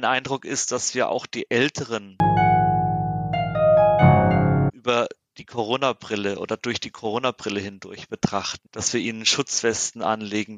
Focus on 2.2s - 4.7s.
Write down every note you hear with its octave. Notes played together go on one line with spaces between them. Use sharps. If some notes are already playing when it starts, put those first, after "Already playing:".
Already playing: A#1 G#2 D#3 G#5
F#5
F5
D#5
G#5
G#1 F#2 C#3 F3 G#3 F#5
F5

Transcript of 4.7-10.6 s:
über die Corona-Brille oder durch die Corona-Brille hindurch betrachten, dass wir ihnen Schutzwesten anlegen,